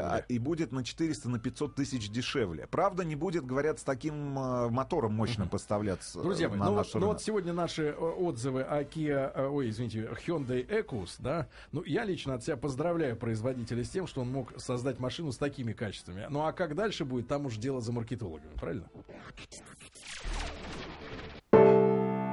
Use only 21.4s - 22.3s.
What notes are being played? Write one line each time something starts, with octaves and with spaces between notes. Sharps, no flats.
C2 A4